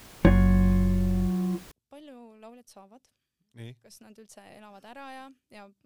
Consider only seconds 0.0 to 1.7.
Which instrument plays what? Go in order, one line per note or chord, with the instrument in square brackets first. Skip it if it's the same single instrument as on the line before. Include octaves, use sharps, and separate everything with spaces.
[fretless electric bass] F#1 [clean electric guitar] F#3 F4 C#5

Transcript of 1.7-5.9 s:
palju lauljad saavad kas nad üldse elavad ära ja, ja